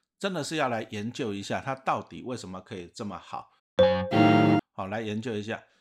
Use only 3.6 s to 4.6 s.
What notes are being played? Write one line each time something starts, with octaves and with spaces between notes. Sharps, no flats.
F#2 C5 G#5
A2 D#3 F#3 D#4 G4 F5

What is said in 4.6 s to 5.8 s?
好，来研究一下。